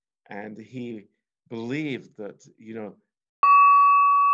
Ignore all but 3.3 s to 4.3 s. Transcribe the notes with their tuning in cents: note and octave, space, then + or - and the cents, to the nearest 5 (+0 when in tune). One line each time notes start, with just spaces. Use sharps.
C#6 +40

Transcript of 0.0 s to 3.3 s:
and he believed that, you know,